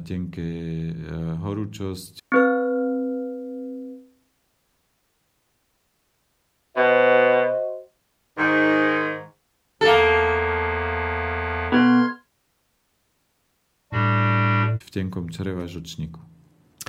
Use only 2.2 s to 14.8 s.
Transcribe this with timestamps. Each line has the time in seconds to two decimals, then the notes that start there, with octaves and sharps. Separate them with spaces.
2.32 C4 B4 F6
6.77 B2 F#4 C5 D#5
8.37 G#2 D#3
9.81 E2 F3 A#3 A4
11.72 B2 C6 F6 G#6
13.92 A2 G3 D4 F#4